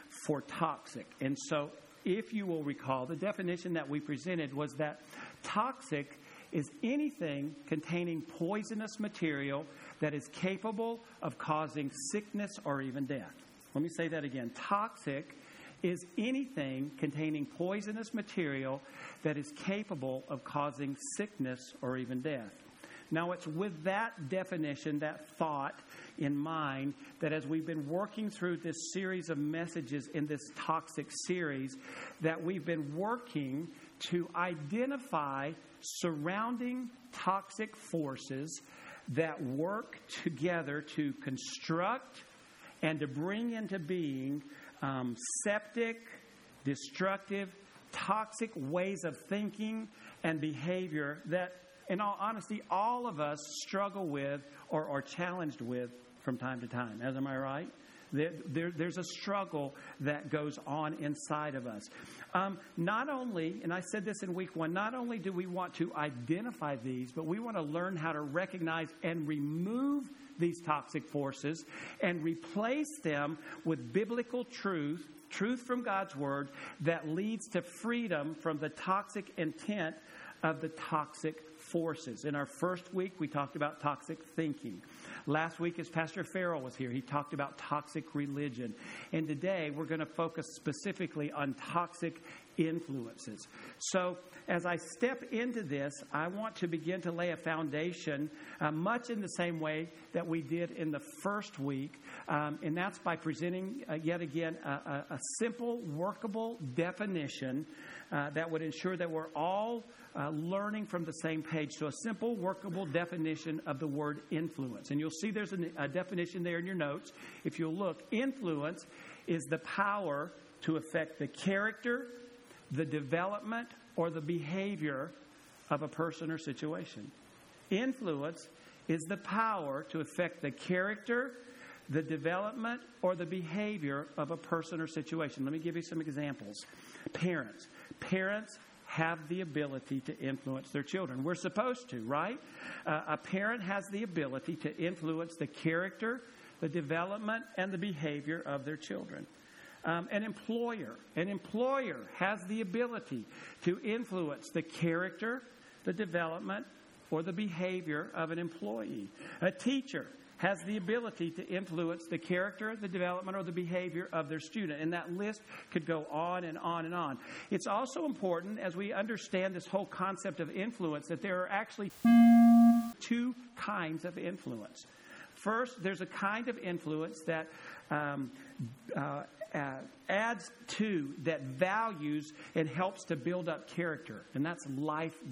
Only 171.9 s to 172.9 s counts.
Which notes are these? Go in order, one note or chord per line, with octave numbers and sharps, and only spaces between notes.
A#3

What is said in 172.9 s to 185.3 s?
two kinds of influence. First, there's a kind of influence that um, uh, uh, adds to, that values and helps to build up character, and that's life